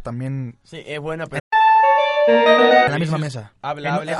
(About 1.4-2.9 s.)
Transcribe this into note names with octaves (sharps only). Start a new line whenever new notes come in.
A5
C#5
D5
A#3
D#5
B3
F#5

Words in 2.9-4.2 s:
en la misma mesa. Habla, En- habla.